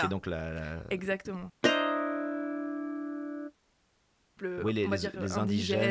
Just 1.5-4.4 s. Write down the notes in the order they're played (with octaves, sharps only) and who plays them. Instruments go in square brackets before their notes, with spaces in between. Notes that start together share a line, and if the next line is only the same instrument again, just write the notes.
[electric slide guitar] D4 E4 [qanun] C5 D#5 A#5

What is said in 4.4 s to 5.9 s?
Le- oui, les, on va les- dire, les indigène.